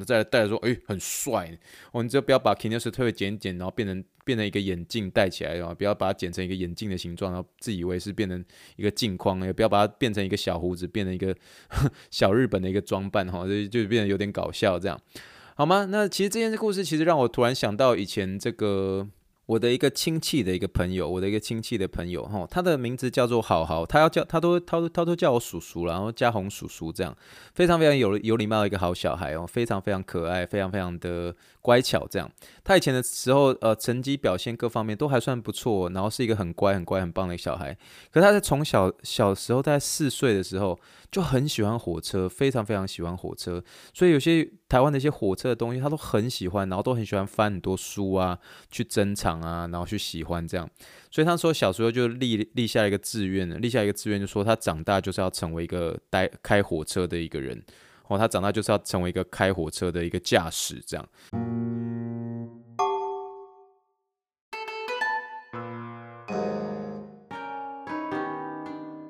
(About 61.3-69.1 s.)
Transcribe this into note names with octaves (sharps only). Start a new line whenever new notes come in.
A#2 F#4
G4 F#5 A5 D6
A4
A4
B4
A5
A#2 B4 E6
D#2 G#2 F#3 G3 D#7
C#4 A#4 D5 G5
D#4 E4 B4 C#5
D#3 B3 C#4 G4
D4